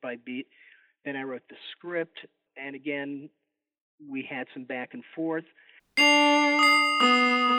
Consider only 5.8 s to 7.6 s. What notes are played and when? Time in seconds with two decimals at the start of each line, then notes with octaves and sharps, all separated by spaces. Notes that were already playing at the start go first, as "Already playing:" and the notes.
5.97 D4 C7 F7
6.59 D#6 C7
7.00 B3 D#6